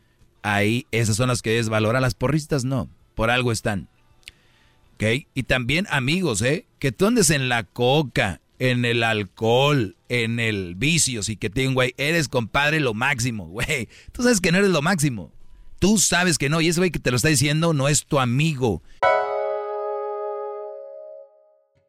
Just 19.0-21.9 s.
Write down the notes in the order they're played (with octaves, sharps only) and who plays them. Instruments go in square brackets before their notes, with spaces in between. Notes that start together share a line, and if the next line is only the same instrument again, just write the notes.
[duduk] G#4 [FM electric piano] C#5 D#5 [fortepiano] E5 F#5 B5